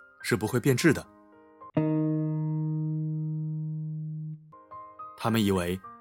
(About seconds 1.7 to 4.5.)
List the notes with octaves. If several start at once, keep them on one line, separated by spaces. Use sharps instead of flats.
D#3 D#4